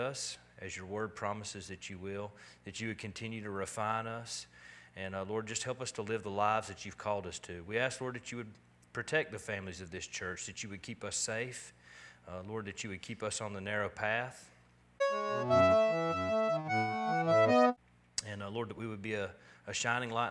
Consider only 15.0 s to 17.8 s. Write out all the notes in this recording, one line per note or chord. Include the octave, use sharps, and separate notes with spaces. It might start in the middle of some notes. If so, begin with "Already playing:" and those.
Already playing: C#5
G#3
B2
F#2 E5
A3
E3
F#2
A3
D#3
A2 F#5
A3
E3
A2 E5
B3 D#5